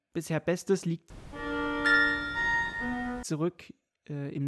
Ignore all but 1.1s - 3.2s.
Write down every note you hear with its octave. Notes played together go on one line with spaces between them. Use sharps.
D4 A#4
F6 A6 A#6
A#5
B3